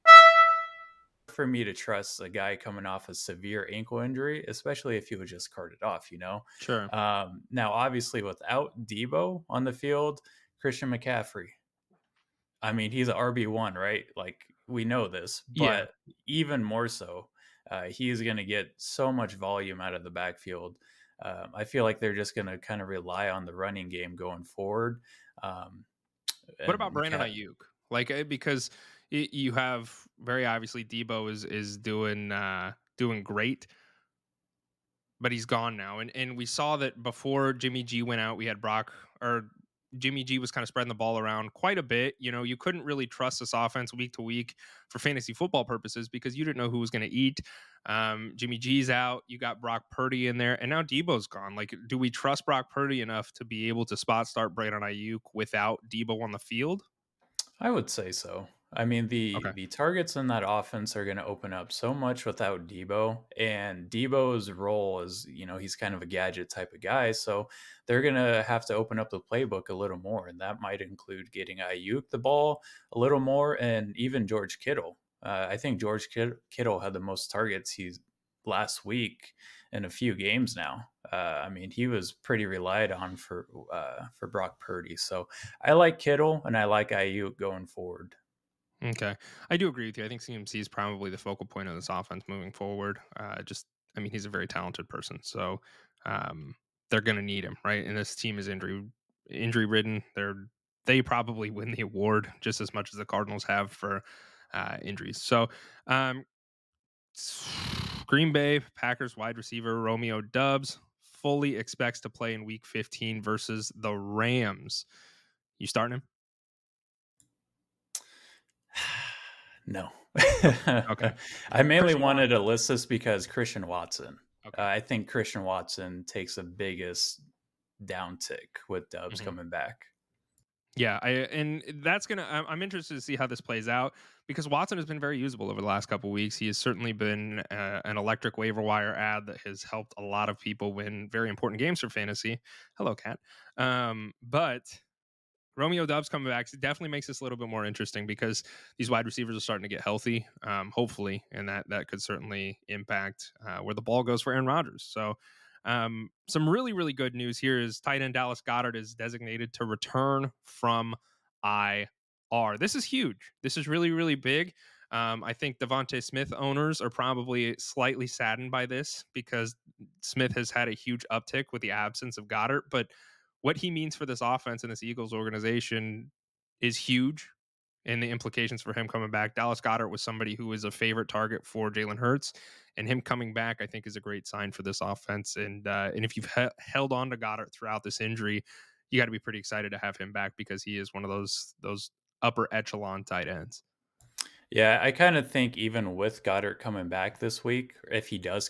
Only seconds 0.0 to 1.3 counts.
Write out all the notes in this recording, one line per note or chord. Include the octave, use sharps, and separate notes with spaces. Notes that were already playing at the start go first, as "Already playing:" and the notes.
E5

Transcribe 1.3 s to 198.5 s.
for me to trust a guy coming off a severe ankle injury, especially if he would just carted off, you know? Sure. Um, now, obviously, without Deebo on the field, Christian McCaffrey, I mean, he's an RB1, right? Like, we know this, but yeah. even more so, uh, he's going to get so much volume out of the backfield. Um, I feel like they're just going to kind of rely on the running game going forward. Um, what about Brandon Aiyuk? Like, eh, because you have very obviously Deebo is is doing uh, doing great, but he's gone now. And and we saw that before Jimmy G went out, we had Brock or Jimmy G was kind of spreading the ball around quite a bit. You know, you couldn't really trust this offense week to week for fantasy football purposes because you didn't know who was going to eat. Um, Jimmy G's out. You got Brock Purdy in there, and now Deebo's gone. Like, do we trust Brock Purdy enough to be able to spot start Brandon Aiyuk without Deebo on the field? I would say so. I mean the Okay. the targets in that offense are going to open up so much without Deebo, and Deebo's role is you know he's kind of a gadget type of guy, so they're going to have to open up the playbook a little more, and that might include getting Aiyuk the ball a little more, and even George Kittle. Uh, I think George Kittle had the most targets he's last week in a few games now. Uh, I mean, he was pretty relied on for uh, for Brock Purdy. So I like Kittle and I like Aiyuk going forward. Okay, I do agree with you. I think CMC is probably the focal point of this offense moving forward. Uh, just, I mean, he's a very talented person, so um, they're going to need him, right? And this team is injury injury ridden. They're they probably win the award just as much as the Cardinals have for uh, injuries. So, um, Green Bay Packers wide receiver Romeo Doubs fully expects to play in Week 15 versus the Rams. You starting him? No. Okay. I mainly Christian wanted to list this because Christian Watson. Okay. Uh, I think Christian Watson takes the biggest downtick with Doubs Mhm. coming back. Yeah, I and that's gonna. I'm, I'm interested to see how this plays out because Watson has been very usable over the last couple weeks. He has certainly been uh, an electric waiver wire ad that has helped a lot of people win very important games for fantasy. Hello, cat. Um, but Romeo Doubs coming back definitely makes this a little bit more interesting because these wide receivers are starting to get healthy, um, hopefully, and that that could certainly impact uh, where the ball goes for Aaron Rodgers. So. Um, some really, really good news here is tight end Dallas Goedert is designated to return from IR. This is huge. This is really, really big. Um, I think DeVonta Smith owners are probably slightly saddened by this because Smith has had a huge uptick with the absence of Goedert. But what he means for this offense and this Eagles organization is huge. And the implications for him coming back. Dallas Goedert was somebody who was a favorite target for Jalen Hurts, and him coming back, I think, is a great sign for this offense. And uh, and if you've he- held on to Goedert throughout this injury, you got to be pretty excited to have him back because he is one of those those upper echelon tight ends. Yeah, I kind of think even with Goedert coming back this week, if he does